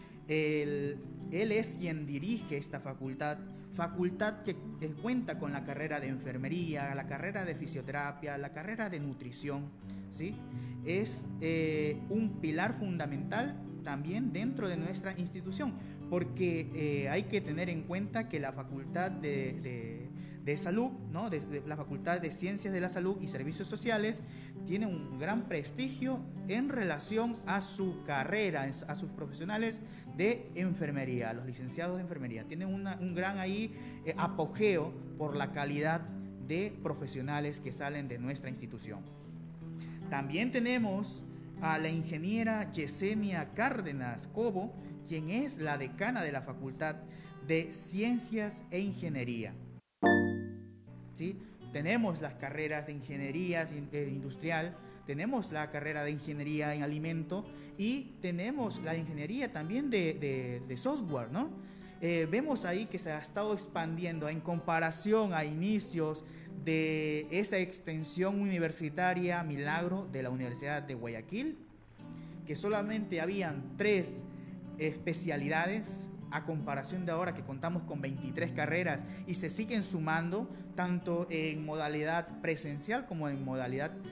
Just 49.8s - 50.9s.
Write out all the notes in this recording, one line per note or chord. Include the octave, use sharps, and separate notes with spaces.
G2 A#3 D4 F4 A6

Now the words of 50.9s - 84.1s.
¿sí? Tenemos las carreras de Ingeniería eh, Industrial, tenemos la carrera de Ingeniería en Alimento y tenemos la Ingeniería también de, software, ¿no? Eh, vemos ahí que se ha estado expandiendo en comparación a inicios de esa extensión universitaria Milagro de la Universidad de Guayaquil, que solamente habían tres especialidades a comparación de ahora que contamos con 23 carreras y se siguen sumando tanto en modalidad presencial como en modalidad